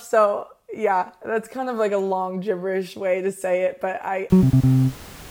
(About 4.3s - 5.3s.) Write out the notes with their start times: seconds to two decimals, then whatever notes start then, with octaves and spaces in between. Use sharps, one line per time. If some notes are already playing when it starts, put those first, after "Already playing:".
4.32 F#3
4.43 C3
4.53 C3
4.63 C3